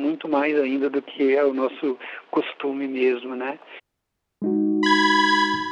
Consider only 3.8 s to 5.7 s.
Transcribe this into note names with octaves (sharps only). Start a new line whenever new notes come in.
G#3 D#4 F#4
B5 G#6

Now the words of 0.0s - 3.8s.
muito mais ainda do que é o nosso costume mesmo, né?